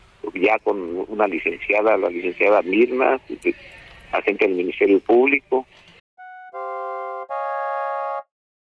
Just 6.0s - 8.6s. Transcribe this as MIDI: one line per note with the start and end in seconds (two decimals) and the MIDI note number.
6.19 6.49 78
6.54 7.23 67
6.54 7.23 72
6.54 7.23 77
7.30 8.19 73
7.30 8.19 75
7.30 8.19 77
7.30 8.19 80